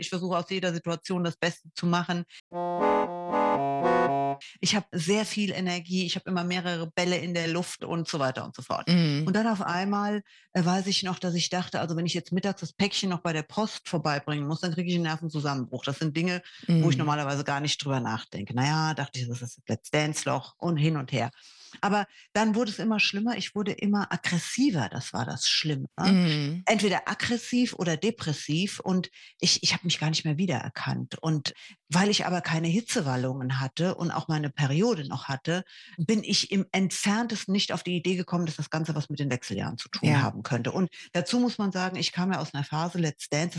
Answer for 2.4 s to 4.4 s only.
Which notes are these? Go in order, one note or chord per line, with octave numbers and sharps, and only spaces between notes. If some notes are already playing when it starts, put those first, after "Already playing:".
F3
G#3 B3 D4 G#4
F3
G#3 B3 D4 G#4
C#3
F3 B3 F#4
C#3